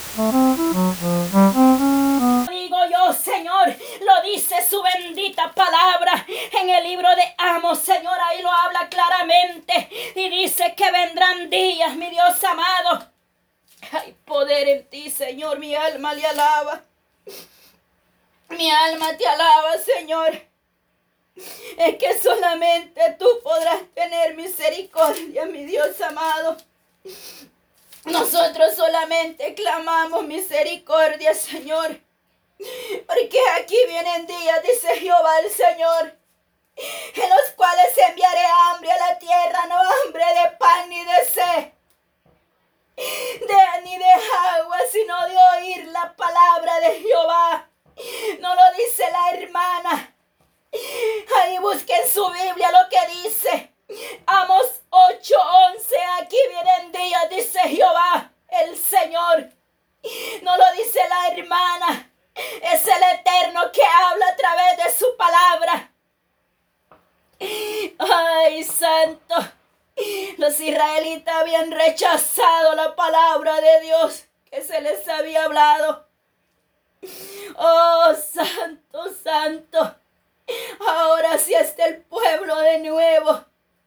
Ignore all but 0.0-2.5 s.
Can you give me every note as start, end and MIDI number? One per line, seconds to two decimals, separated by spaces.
0.18 0.30 57
0.32 0.52 60
0.58 0.71 64
0.73 0.90 54
0.97 1.25 53
1.32 1.48 55
1.53 1.74 60
1.80 2.16 61
2.19 2.41 59